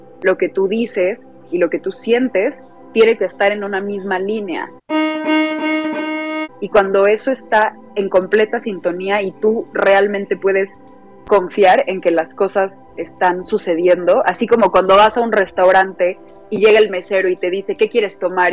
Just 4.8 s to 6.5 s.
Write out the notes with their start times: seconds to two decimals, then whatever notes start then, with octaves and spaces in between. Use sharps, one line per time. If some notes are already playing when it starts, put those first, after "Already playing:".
4.90 D#4
5.26 D#4
5.60 D#4
5.95 D#4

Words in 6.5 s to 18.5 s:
Y cuando eso está en completa sintonía y tú realmente puedes confiar en que las cosas están sucediendo, así como cuando vas a un restaurante y llega el mesero y te dice, ¿qué quieres tomar?